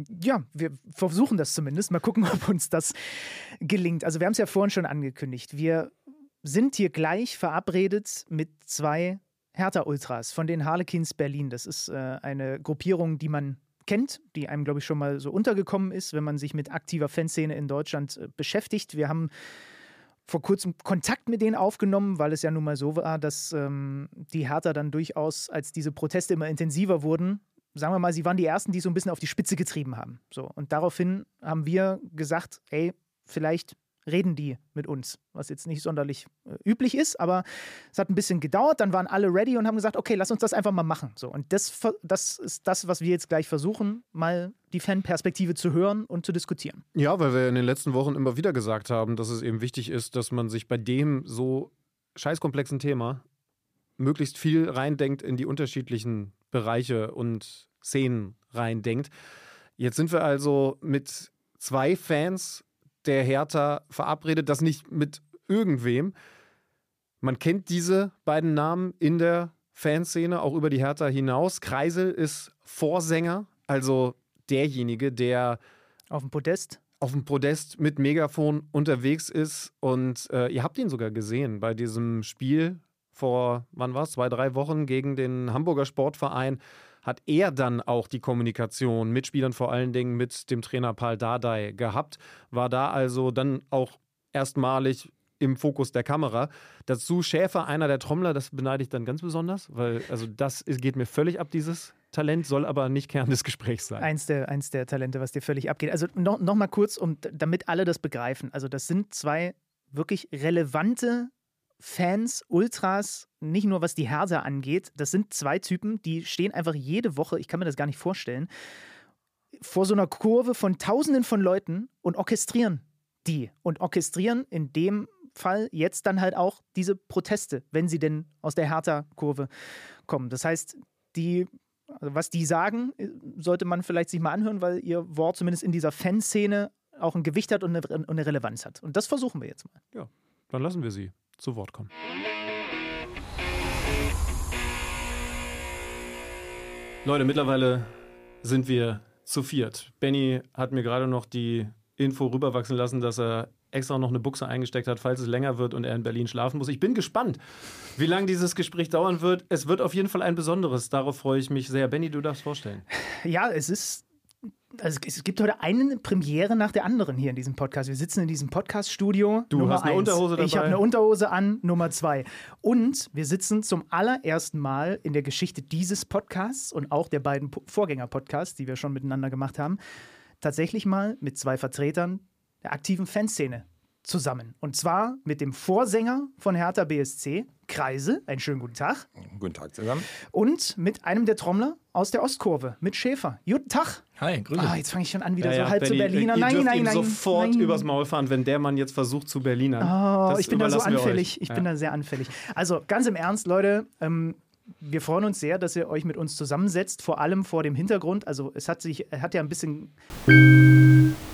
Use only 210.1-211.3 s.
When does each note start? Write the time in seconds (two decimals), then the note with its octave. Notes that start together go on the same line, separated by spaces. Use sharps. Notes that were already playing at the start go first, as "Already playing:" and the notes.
210.28 C3 D#4 G6 C#7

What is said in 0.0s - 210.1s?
Ja, wir versuchen das zumindest. Mal gucken, ob uns das gelingt. Also wir haben es ja vorhin schon angekündigt. Wir sind hier gleich verabredet mit zwei Hertha Ultras von den Harlequins Berlin. Das ist äh, eine Gruppierung, die man kennt, die einem, glaube ich, schon mal so untergekommen ist, wenn man sich mit aktiver Fanszene in Deutschland äh, beschäftigt. Wir haben vor kurzem Kontakt mit denen aufgenommen, weil es ja nun mal so war, dass ähm, die Hertha dann durchaus, als diese Proteste immer intensiver wurden, sagen wir mal, sie waren die Ersten, die so ein bisschen auf die Spitze getrieben haben. So, und daraufhin haben wir gesagt, ey, vielleicht reden die mit uns, was jetzt nicht sonderlich äh, üblich ist, aber es hat ein bisschen gedauert, dann waren alle ready und haben gesagt, okay, lass uns das einfach mal machen. So, und das, das ist das, was wir jetzt gleich versuchen, mal die Fanperspektive zu hören und zu diskutieren. Ja, weil wir in den letzten Wochen immer wieder gesagt haben, dass es eben wichtig ist, dass man sich bei dem so scheißkomplexen Thema möglichst viel reindenkt in die unterschiedlichen Bereiche und Szenen reindenkt. Jetzt sind wir also mit zwei Fans der Hertha verabredet, das nicht mit irgendwem. Man kennt diese beiden Namen in der Fanszene, auch über die Hertha hinaus. Kreisel ist Vorsänger, also derjenige, der auf dem Podest auf dem Podest mit Megafon unterwegs ist und äh, ihr habt ihn sogar gesehen bei diesem Spiel vor, wann war es, zwei, drei Wochen gegen den Hamburger Sportverein hat er dann auch die Kommunikation mit Spielern, vor allen Dingen mit dem Trainer Paul Dardai gehabt, war da also dann auch erstmalig im Fokus der Kamera. Dazu Schäfer, einer der Trommler, das beneide ich dann ganz besonders, weil also das geht mir völlig ab, dieses Talent, soll aber nicht Kern des Gesprächs sein. Eins der, eins der Talente, was dir völlig abgeht. Also noch, noch kurz, um, damit alle das begreifen. Also das sind zwei wirklich relevante Fans, Ultras, nicht nur was die Hertha angeht, das sind zwei Typen, die stehen einfach jede Woche, ich kann mir das gar nicht vorstellen, vor so einer Kurve von Tausenden von Leuten und orchestrieren die. Und orchestrieren in dem Fall jetzt dann halt auch diese Proteste, wenn sie denn aus der Hertha-Kurve kommen. Das heißt, die, also was die sagen, sollte man vielleicht sich mal anhören, weil ihr Wort zumindest in dieser Fanszene auch ein Gewicht hat und eine, und eine Relevanz hat. Und das versuchen wir jetzt mal. Ja, dann lassen wir sie zu Wort kommen. Leute, mittlerweile sind wir zu viert. Benny hat mir gerade noch die Info rüberwachsen lassen, dass er extra noch eine Buchse eingesteckt hat, falls es länger wird und er in Berlin schlafen muss. Ich bin gespannt, wie lange dieses Gespräch dauern wird. Es wird auf jeden Fall ein besonderes. Darauf freue ich mich sehr. Benny, du darfst vorstellen. Ja, es ist also es gibt heute eine Premiere nach der anderen hier in diesem Podcast. Wir sitzen in diesem Podcast-Studio. Du Nummer hast eine eins. Unterhose dabei. Ich habe eine Unterhose an, Nummer zwei. Und wir sitzen zum allerersten Mal in der Geschichte dieses Podcasts und auch der beiden Vorgänger-Podcasts, die wir schon miteinander gemacht haben, tatsächlich mal mit zwei Vertretern der aktiven Fanszene zusammen. Und zwar mit dem Vorsänger von Hertha BSC, Kreise. Einen schönen guten Tag. Guten Tag zusammen. Und mit einem der Trommler aus der Ostkurve, mit Schäfer. Guten Tag. Hi, grüße. Ah, jetzt fange ich schon an, wieder Ja, ja, so halb zu Benny, Berliner. Ihr Nein, dürft nein, ihm nein. sofort nein. übers Maul fahren, wenn der Mann jetzt versucht zu Berlinern. Oh, Das ich bin da so anfällig. Ich Ja. bin da sehr anfällig. Also ganz im Ernst, Leute, ähm, wir freuen uns sehr, dass ihr euch mit uns zusammensetzt, vor allem vor dem Hintergrund. Also es hat sich, hat ja ein bisschen